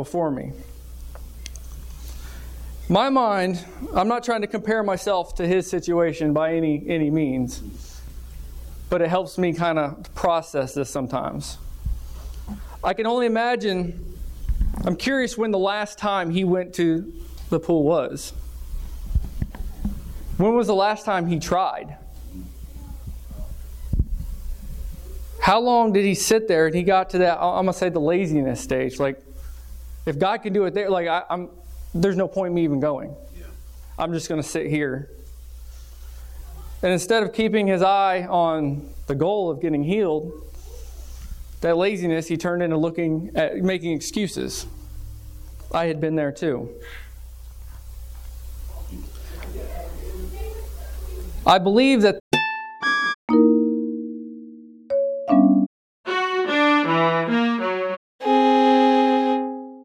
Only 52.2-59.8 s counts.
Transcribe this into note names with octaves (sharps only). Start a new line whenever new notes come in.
A5
D6 G#6
A#3 D#4 E4 A#4
C#5
G3 B3 C#4 D4 E5 F5
F#4
D4
E3
A#3
F#3
C4 G#4